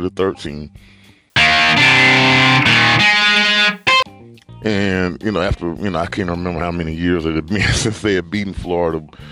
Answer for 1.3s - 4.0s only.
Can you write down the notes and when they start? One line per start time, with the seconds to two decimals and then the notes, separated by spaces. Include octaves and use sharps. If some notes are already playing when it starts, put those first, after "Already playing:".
1.37 D#3 A#3
1.78 C3 D4
2.66 A#2 D#3
3.00 G#3
3.88 C5